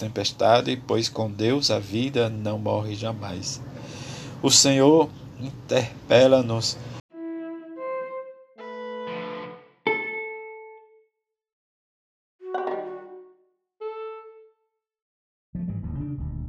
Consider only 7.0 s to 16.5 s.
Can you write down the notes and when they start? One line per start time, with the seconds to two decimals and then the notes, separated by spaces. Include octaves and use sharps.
7.13 E4
7.78 C5
8.58 A3 B4
9.07 D3 F3
9.87 A4
12.41 F#4
12.54 G4 F#5
12.67 D#3 G3
12.84 F#4
13.81 A4
15.55 F3 A3
15.68 G#2 E3 G3
15.82 D1 D#2 A2
16.00 C#3 D4
16.17 D#1 D2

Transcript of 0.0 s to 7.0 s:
tempestades, pois com Deus a vida não morre jamais. O Senhor interpela-nos